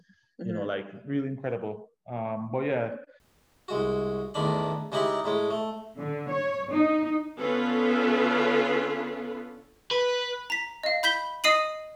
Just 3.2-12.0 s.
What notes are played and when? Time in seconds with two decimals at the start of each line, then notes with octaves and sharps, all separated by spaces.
3.68 C2 G#3 F#4
4.34 A1 E2 A2 D#3 D4 B5
4.92 C#3 G#3 D#4 E4 G4 B5
5.24 A2 G#3 C#4
5.50 A3
5.98 D3
6.30 C#5
6.72 D#4
7.38 D3 B3 C#4 F4 A4 B4
9.91 B4
10.50 A#5 B6
10.83 D#5 F5
11.03 B5 G6 B6 G7
11.44 D#5 D#6 C7 D#7 F#7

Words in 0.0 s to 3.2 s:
But you know, mm-hmm. like really incredible. Um, but yeah,